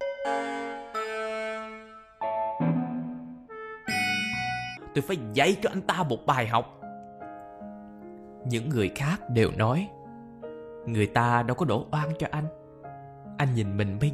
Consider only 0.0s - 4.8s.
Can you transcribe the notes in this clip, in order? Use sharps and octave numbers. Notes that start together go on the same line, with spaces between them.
C#5
C#3 A#3 G#5
A3 E6
C#5 E5 A5
E3 B3 C#4 D4 C5 D5
B3
A4
G2 C3 A3 F#5 B6 C#7 D#7
B1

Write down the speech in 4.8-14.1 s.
Tôi phải dạy cho anh ta một bài học. Những người khác đều nói, Người ta đâu có đổ oan cho anh. Anh nhìn mình bây